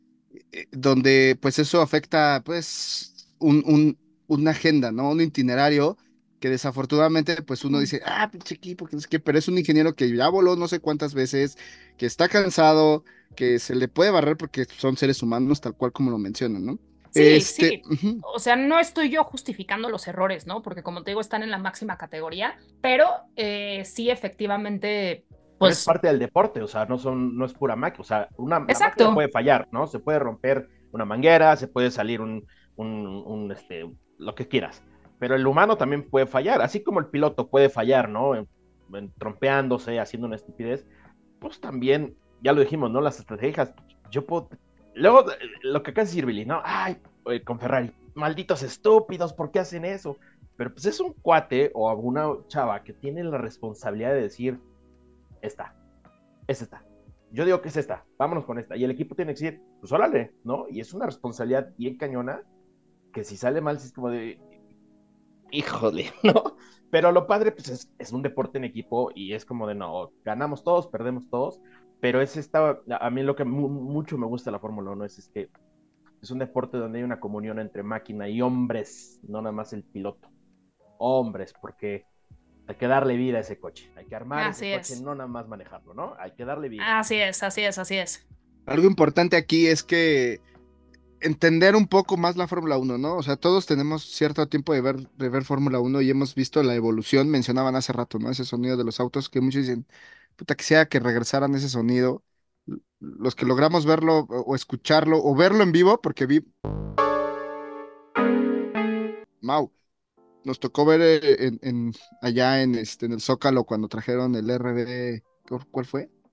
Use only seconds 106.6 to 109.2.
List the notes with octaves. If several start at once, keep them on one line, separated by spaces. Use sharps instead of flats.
G#1
D4 G#4 A4 C#5 D5
G#3 B3 C#4 G#4 A#4
A3 G#4